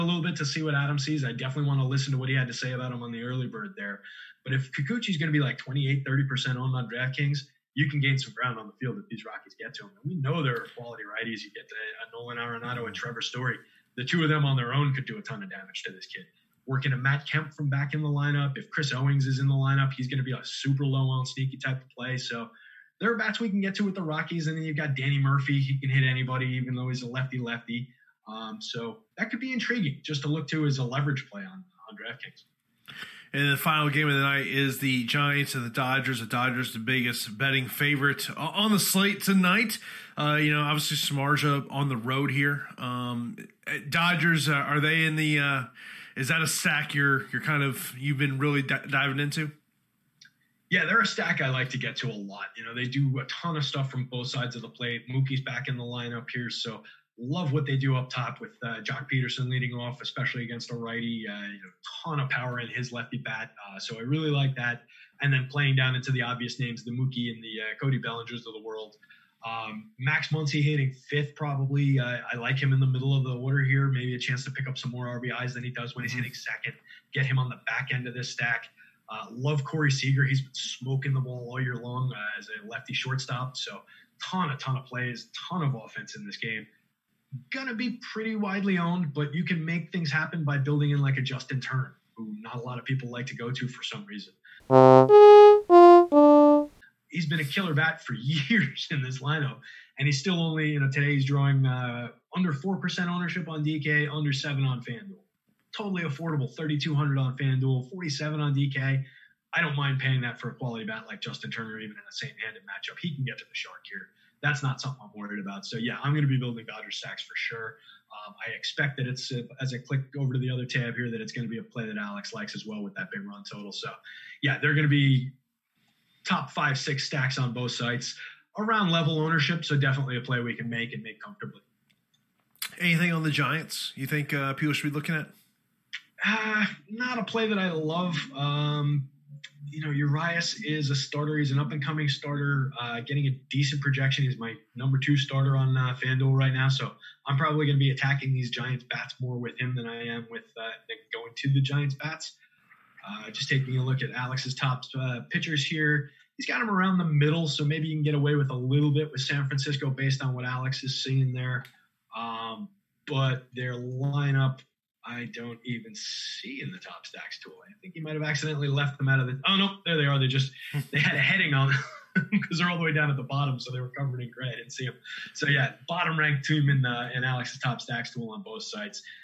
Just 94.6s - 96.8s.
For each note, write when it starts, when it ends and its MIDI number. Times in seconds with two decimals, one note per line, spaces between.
94.71 95.01 48
95.10 95.55 68
95.71 96.00 65
96.13 96.59 62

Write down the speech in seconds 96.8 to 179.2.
He's been a killer bat for years in this lineup, and he's still only, you know, today he's drawing uh, under 4% ownership on DK, under 7 on FanDuel. Totally affordable, 3,200 on FanDuel, 47 on DK. I don't mind paying that for a quality bat like Justin Turner, even in a same handed matchup. He can get to the shark here. That's not something I'm worried about. So, yeah, I'm going to be building Dodger stacks for sure. Um, I expect that it's uh, as I click over to the other tab here that it's going to be a play that Alex likes as well with that big run total. So, yeah, they're going to be top five, six stacks on both sites around level ownership. So, definitely a play we can make and make comfortably. Anything on the Giants you think uh, people should be looking at? Uh, not a play that I love. Um, you know, Urias is a starter. He's an up and coming starter, uh, getting a decent projection. He's my number two starter on uh, FanDuel right now. So I'm probably going to be attacking these Giants bats more with him than I am with uh, going to the Giants bats. Uh, just taking a look at Alex's top uh, pitchers here. He's got him around the middle, so maybe you can get away with a little bit with San Francisco based on what Alex is seeing there. Um, but their lineup I don't even see in the top stacks tool. I think you might have accidentally left them out of the. Oh no, there they are. They just they had a heading on because they're all the way down at the bottom, so they were covered in gray. I didn't see them. So yeah, bottom ranked team in uh, in Alex's top stacks tool on both sites.